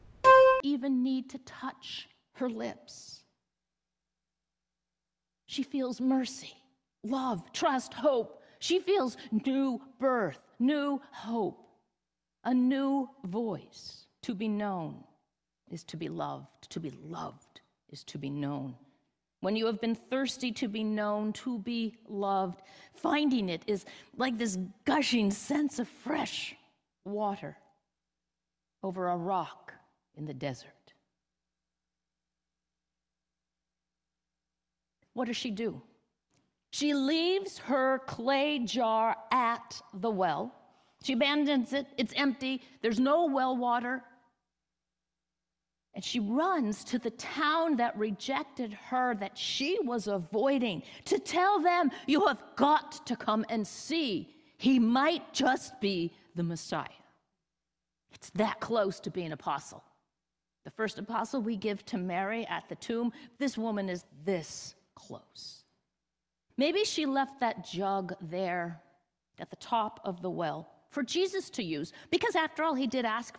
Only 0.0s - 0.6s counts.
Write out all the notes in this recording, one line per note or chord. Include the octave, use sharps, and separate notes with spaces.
C5